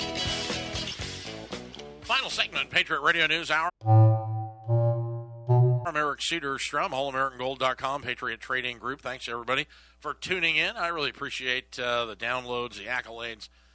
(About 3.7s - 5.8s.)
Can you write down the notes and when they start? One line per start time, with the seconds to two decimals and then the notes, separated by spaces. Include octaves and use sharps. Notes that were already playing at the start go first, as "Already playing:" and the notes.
3.84 A2
4.66 A#2
5.49 B2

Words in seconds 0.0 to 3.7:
Final segment, Patriot Radio News Hour.